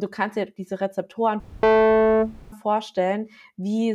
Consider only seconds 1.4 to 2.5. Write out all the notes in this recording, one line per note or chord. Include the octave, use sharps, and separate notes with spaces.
A3